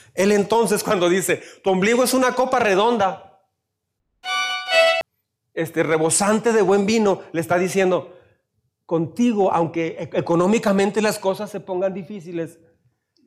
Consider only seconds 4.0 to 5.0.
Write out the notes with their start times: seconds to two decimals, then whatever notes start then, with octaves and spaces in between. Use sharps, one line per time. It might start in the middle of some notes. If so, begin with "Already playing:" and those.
4.25 F#5 D6
4.67 E5 F#5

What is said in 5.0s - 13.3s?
este rebosante de buen vino, le está diciendo, contigo, aunque e- económicamente las cosas se pongan difíciles,